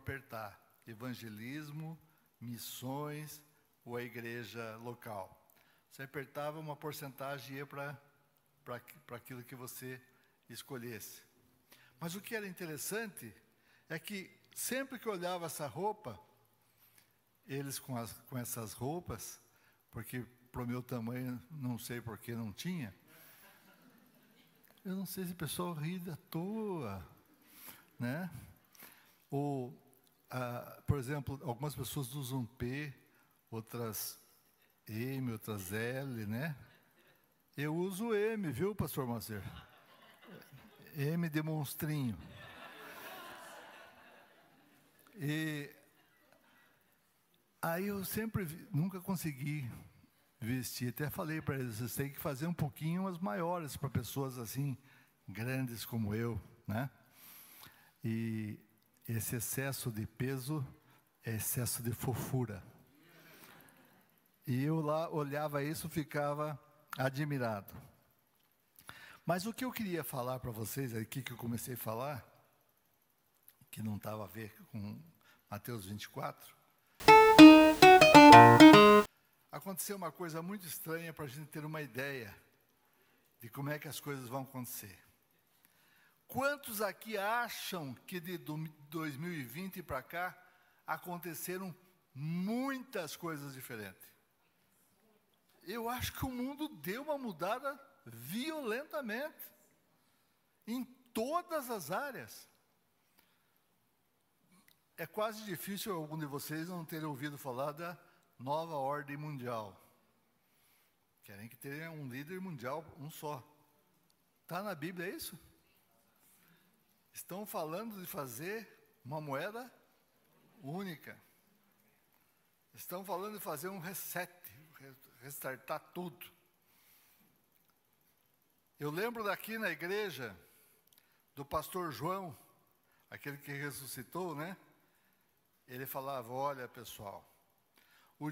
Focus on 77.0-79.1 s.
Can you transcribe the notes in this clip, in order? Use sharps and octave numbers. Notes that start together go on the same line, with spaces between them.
A4
D#4
F#4
D#5
D4
A#2
D#4
G#3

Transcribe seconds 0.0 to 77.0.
apertar: evangelismo, missões ou a igreja local. Você apertava uma porcentagem ia para aquilo que você escolhesse. Mas o que era interessante é que sempre que olhava essa roupa, eles com, as, com essas roupas, porque para o meu tamanho, não sei por que não tinha, eu não sei se o pessoal ri da toa, né? Ou, ah, por exemplo, algumas pessoas usam P, outras M, outras L, né? Eu uso M, viu, pastor Macer? M de monstrinho. E aí eu sempre, nunca consegui vestir. Até falei para eles, vocês têm que fazer um pouquinho as maiores para pessoas assim, grandes como eu, né? E esse excesso de peso é excesso de fofura. E eu lá olhava isso, ficava admirado. Mas o que eu queria falar para vocês aqui, que eu comecei a falar, que não estava a ver com Mateus 24,